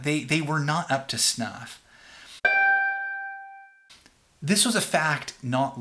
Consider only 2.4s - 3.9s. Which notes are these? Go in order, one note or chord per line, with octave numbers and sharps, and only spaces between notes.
G5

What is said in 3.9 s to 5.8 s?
this was a fact not